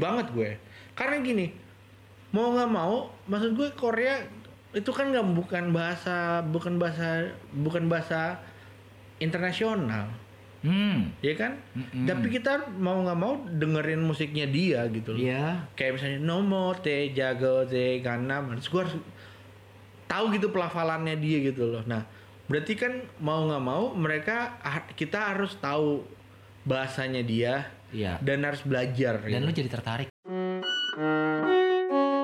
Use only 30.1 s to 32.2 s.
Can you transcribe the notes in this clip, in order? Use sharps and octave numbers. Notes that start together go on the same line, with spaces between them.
F#3
F#6
D#3
F#4
C#4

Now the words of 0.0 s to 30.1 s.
banget gue. Karena gini, mau nggak mau, maksud gue Korea itu kan nggak bukan bahasa, bukan bahasa, bukan bahasa internasional, Hmm. ya kan? Mm-mm. Tapi kita mau nggak mau dengerin musiknya dia gitu loh. Iya. Kayak misalnya Nomo Te Jago Te Gangnam, terus gue harus tahu gitu pelafalannya dia gitu loh. Nah, berarti kan mau nggak mau mereka ah, kita harus tahu bahasanya dia Iya. dan harus belajar. Dan gitu. lu jadi tertarik